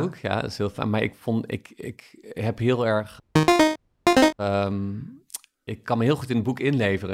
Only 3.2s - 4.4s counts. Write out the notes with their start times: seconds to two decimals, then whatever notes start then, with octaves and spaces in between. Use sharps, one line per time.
3.35 D#3
3.48 F4
3.59 D#4
4.07 F4
4.17 C4
4.22 D#4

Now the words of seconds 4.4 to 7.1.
ehm, ik kan me heel goed in het boek inleveren.